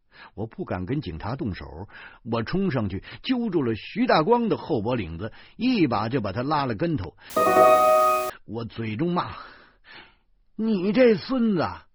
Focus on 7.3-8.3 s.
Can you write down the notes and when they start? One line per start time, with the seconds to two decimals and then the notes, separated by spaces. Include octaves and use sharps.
7.36 D#5
7.46 F#4
7.56 D#5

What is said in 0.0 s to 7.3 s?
我不敢跟警察动手，我冲上去揪住了徐大光的后脖领子，一把就把他拉了跟头。